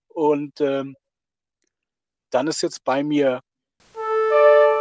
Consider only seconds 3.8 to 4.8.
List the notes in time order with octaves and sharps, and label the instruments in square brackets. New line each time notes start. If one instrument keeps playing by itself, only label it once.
[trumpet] A4
[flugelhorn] D5